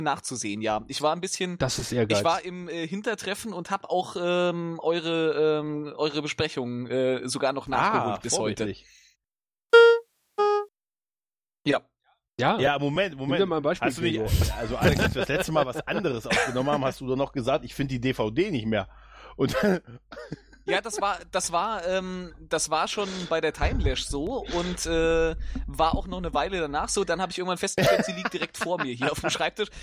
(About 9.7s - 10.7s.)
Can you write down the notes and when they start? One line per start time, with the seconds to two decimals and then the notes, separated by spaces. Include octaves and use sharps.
9.74 A#4
10.39 G#4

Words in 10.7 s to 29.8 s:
Ja. ja, Ja, Moment, Moment. mal ein Beispiel, Hast du nicht, also Alex, als wir das letzte Mal was anderes aufgenommen haben, hast du doch noch gesagt, ich finde die DVD nicht mehr. Und Ja, das war das war ähm, das war schon bei der Timelash so und äh, war auch noch eine Weile danach so. Dann habe ich irgendwann festgestellt, sie liegt direkt vor mir hier auf dem Schreibtisch.